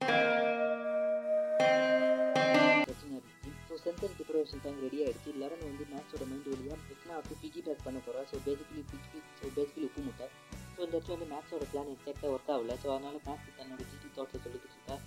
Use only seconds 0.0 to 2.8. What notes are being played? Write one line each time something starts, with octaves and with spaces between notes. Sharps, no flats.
C4
A#3 D#5
D#5
D#5
C4
D5
C4 D#5
D4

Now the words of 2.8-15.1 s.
பிரச்சனை இருந்துச்சு. So sensory deprivation tank ready ஆயிடுச்சு. லெவன் வந்து மேட்சோட மைண்ட் வழியாக வெக்னாவுக்கு பிக்கி பேக் பண்ண போகிறா so basically piggy so basically உப்பு முட்டை. ஸோ இந்த இடத்துல வந்து மேக்ஸோட பிளான் எக்ஸாக்டாக ஒர்க் ஆகல. ஸோ அதனால மேக்ஸ் தன்னோட ஜிடி தாட்ஸை சொல்லிக்கிட்டு இருக்கா.